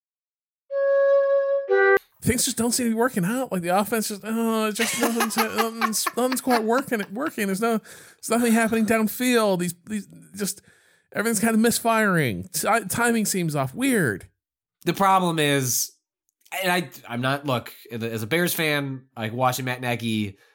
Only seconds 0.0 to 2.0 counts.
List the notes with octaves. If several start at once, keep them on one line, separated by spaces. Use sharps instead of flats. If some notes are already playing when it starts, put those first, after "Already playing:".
C#5
G4 B4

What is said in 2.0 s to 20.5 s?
things just don't seem to be working out. Like the offense just oh, it's just nothing's, nothing's nothing's quite working. It's working. There's no there's nothing happening downfield. These these just everything's kind of misfiring. Ti timing seems off. Weird. The problem is, and I, I'm not. Look, as a Bears fan, like watching Matt Nagy